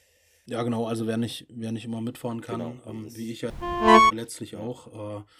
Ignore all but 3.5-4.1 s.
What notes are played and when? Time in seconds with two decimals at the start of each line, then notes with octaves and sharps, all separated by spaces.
3.61 F4
3.81 A3
3.87 B5
3.94 C#6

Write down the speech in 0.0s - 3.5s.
Ja, genau, also wer nicht, wer nicht immer mitfahren kann, genau, ähm, wie ich ja